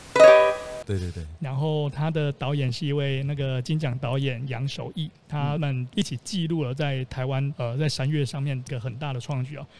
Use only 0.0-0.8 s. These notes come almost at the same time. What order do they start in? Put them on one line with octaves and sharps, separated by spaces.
B4 D#5 C#5 G4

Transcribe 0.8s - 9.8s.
对对对。然后他的导演是一位那个金奖导演杨守义，他们一起记录了在台湾呃在山岳上面一个很大的创举啊。